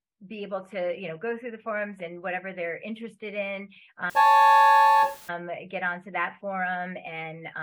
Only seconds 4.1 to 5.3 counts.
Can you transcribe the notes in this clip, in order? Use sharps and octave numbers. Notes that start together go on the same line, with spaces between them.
C#5 G#5 A5